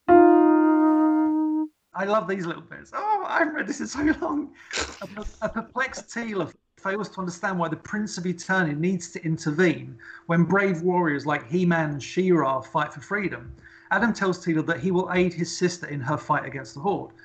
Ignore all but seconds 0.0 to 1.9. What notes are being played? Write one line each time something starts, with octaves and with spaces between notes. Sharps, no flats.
D#4 F4